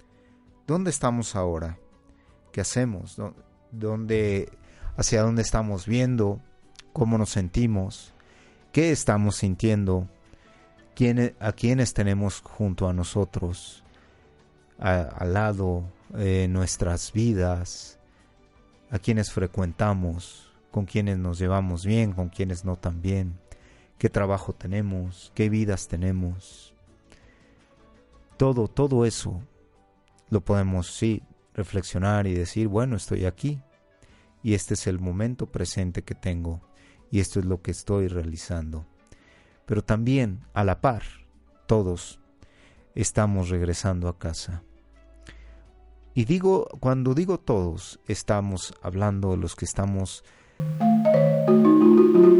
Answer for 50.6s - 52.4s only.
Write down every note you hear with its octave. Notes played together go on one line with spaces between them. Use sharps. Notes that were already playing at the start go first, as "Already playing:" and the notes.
Already playing: D#3
A3 F5
D#5
D#3 C#5
A3 F#4
D#4
A3 F4
F#4
F#3 F4
F#4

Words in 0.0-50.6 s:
¿Dónde estamos ahora? ¿Qué hacemos? ¿Dónde, ¿Hacia dónde estamos viendo? ¿Cómo nos sentimos? ¿Qué estamos sintiendo? ¿Quién, ¿A quiénes tenemos junto a nosotros? al lado de nuestras vidas, a quienes frecuentamos, con quienes nos llevamos bien, con quienes no tan bien, qué trabajo tenemos, qué vidas tenemos. Todo, todo eso lo podemos, sí, reflexionar y decir, bueno, estoy aquí y este es el momento presente que tengo y esto es lo que estoy realizando. Pero también, a la par, todos estamos regresando a casa. Y digo, cuando digo todos, estamos hablando de los que estamos